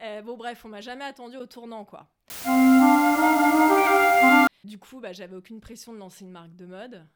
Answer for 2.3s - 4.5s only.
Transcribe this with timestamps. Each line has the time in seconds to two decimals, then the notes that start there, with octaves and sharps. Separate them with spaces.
2.44 C4 F5
2.80 D4
3.16 D#4
3.34 D4
3.52 D#4
3.69 G4
3.75 G5
3.87 F5
4.22 C4
4.31 D4